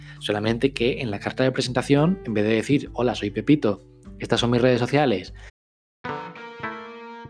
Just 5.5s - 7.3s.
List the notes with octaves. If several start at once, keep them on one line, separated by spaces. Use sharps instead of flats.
D3 F3 B3 A#5
A#3 A#4
A3 E4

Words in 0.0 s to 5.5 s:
Solamente que en la carta de presentación, en vez de decir, hola, soy Pepito, estas son mis redes sociales